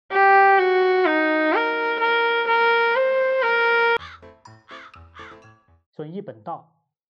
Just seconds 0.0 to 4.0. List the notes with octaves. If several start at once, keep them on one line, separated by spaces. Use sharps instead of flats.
G4
F#4
D#4
A#4
A#4
A#4
C5
A#4